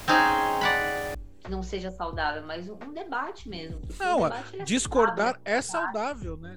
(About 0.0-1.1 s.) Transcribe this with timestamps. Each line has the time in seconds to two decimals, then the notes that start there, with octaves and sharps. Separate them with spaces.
0.08 C4 C#4 D#4 G#4
0.61 D5 F#5 B5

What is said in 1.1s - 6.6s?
que não seja saudável, mas um, um debate mesmo. Não, o debate, é Discordar saudável, é saudável, né?